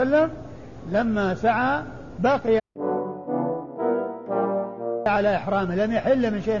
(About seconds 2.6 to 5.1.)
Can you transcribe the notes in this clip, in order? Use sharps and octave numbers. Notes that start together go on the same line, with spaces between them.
G2 D3 F#3 B3
C#2 C#3 E3 B3 D4
A#2 G3 B3 E4 A#4
A#1 A#2 G3
A#2